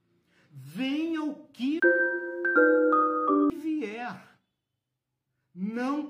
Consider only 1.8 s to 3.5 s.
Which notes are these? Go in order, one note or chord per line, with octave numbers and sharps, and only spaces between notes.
F4 C5 G6
G6
D#4 B4 D5 F6
D#6
D4 G4 D5 D6